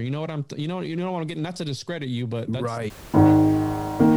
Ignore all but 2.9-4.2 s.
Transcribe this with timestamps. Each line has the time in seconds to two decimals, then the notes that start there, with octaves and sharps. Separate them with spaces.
3.14 G#1 G#2 D#3
4.00 D#3 A#3